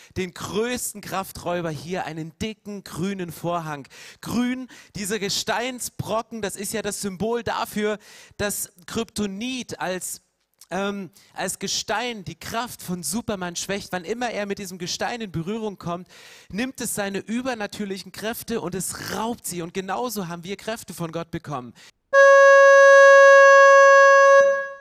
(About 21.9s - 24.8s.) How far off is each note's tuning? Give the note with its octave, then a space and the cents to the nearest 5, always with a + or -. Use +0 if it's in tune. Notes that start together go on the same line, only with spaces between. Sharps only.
C#5 -10